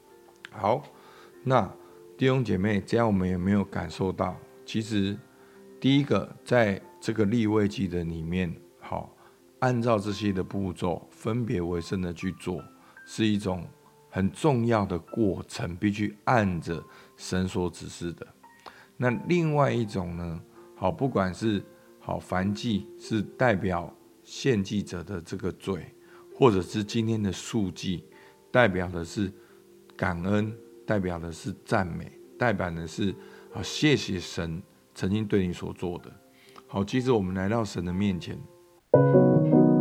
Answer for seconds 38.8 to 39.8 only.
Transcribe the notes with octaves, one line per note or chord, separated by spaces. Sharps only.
C#3 B4
F#3 B3 D#4 C#5
D#3
F#3 B3 D#4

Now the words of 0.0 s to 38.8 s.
好，那。弟兄姐妹，这样我们有没有感受到？其实，第一个，在这个立位记的里面，好，按照这些的步骤，分别为圣的去做，是一种很重要的过程，必须按着神所指示的。那另外一种呢，好，不管是好燔祭是代表献祭者的这个罪，或者是今天的素祭，代表的是感恩。代表的是赞美，代表的是啊，谢谢神曾经对你所做的。好，其实我们来到神的面前